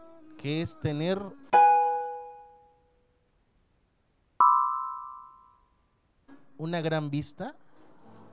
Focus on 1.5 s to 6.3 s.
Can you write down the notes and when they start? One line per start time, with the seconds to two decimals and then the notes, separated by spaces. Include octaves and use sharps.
1.53 B4 G#5
4.40 B5 C6 D6 E6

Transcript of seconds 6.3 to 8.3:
una gran vista